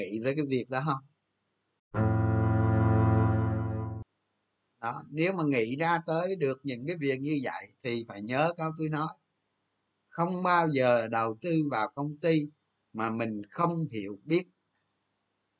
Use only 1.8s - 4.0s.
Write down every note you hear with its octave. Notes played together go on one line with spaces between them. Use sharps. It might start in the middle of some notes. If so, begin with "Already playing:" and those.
F2 A2